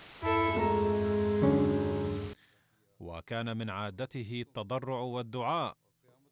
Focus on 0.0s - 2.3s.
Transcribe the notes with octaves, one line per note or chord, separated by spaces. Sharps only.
E2 G2 E4 A4 E5
F2 G#3 A3 A#5
D3 F#3 C#4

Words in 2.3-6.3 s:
وكان من عادته التضرع والدعاء